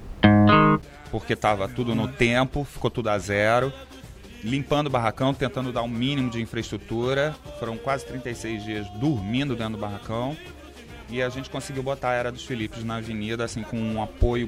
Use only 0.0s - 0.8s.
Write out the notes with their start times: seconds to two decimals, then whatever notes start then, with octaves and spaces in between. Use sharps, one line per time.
0.24 G#2
0.49 D#3 G#3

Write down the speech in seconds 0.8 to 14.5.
porque estava tudo no tempo, ficou tudo a zero limpando o barracão, tentando dar um mínimo de infraestrutura. Foram quase 36 dias dormindo dentro do barracão. E a gente conseguiu botar a Era dos Filipes na avenida, assim, com um apoio